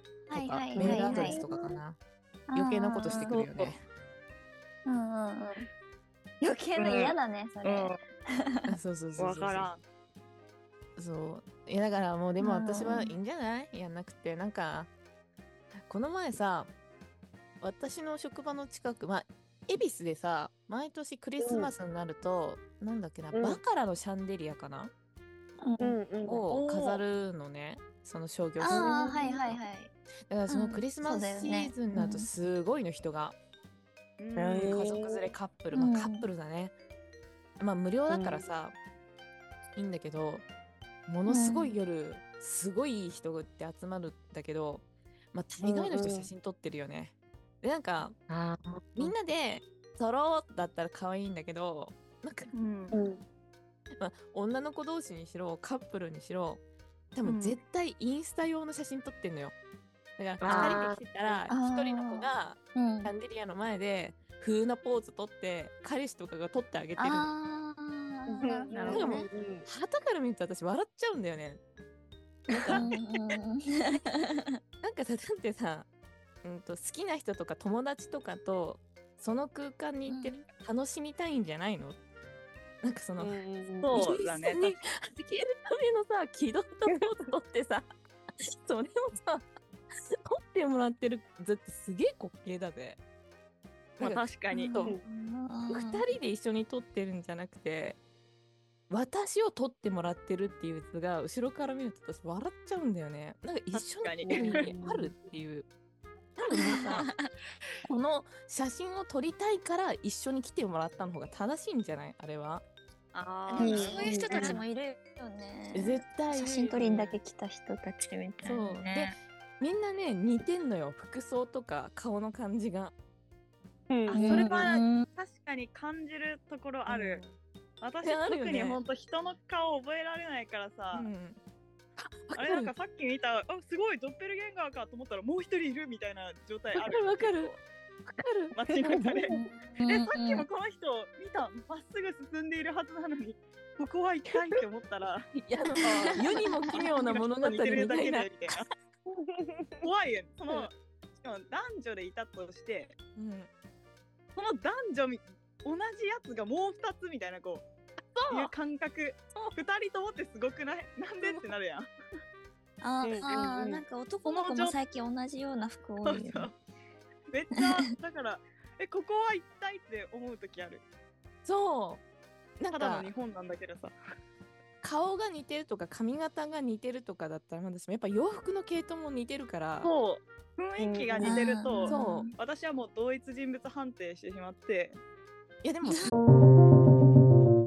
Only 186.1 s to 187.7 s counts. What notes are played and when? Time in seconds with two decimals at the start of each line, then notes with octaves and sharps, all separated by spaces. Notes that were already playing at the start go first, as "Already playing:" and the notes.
186.12 A#3
186.27 C3
186.42 C3
186.57 F4
186.72 C3
186.87 C3
187.01 C3
187.16 C3
187.30 A#2
187.45 A#2